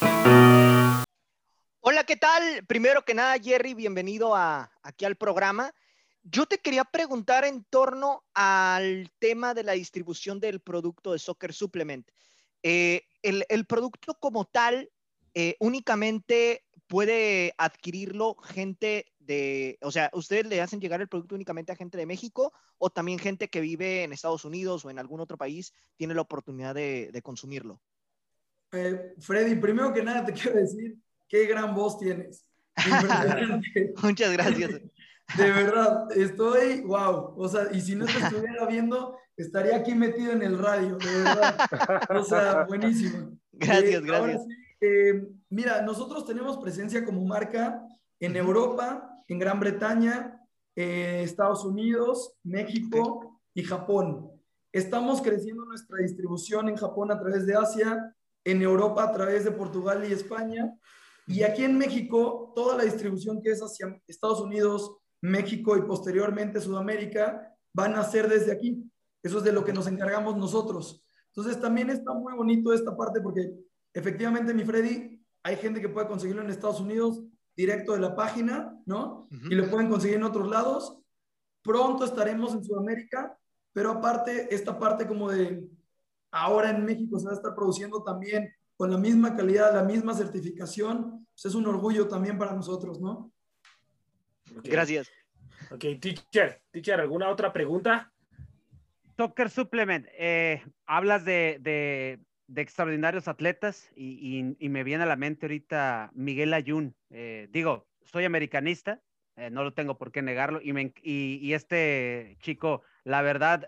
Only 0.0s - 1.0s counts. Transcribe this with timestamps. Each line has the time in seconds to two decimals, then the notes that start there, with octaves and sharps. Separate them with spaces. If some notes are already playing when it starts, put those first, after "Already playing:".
0.02 E3 A3 E4
0.25 B2 A#4 D5 D#5